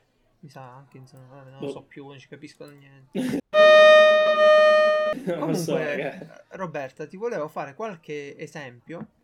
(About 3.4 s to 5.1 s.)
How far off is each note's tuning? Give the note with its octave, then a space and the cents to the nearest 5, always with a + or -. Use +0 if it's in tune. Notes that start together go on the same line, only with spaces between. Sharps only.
D#5 -20
D#5 -25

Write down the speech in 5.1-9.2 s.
lo so, Comunque, raga. Roberta, ti volevo fare qualche esempio,